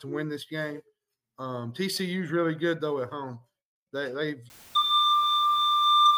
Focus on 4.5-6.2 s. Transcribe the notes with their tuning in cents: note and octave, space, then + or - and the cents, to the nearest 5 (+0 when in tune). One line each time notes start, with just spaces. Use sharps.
D6 +20